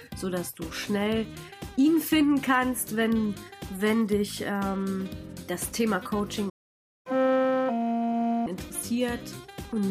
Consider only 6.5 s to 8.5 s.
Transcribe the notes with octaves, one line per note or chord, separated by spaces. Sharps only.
C4
A#3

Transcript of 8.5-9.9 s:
interessiert. Und